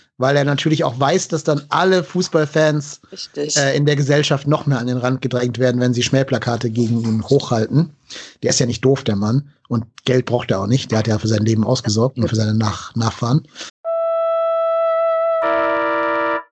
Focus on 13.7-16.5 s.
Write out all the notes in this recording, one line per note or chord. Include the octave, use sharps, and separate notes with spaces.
E5
E4 A#4 D5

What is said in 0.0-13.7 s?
weil er natürlich auch weiß, dass dann alle Fußballfans äh, in der Gesellschaft noch mehr an den Rand gedrängt werden, wenn sie Schmähplakate gegen ihn hochhalten. Der ist ja nicht doof, der Mann. Und Geld braucht er auch nicht. Der hat ja für sein Leben ausgesorgt und für seine Nach Nachfahren.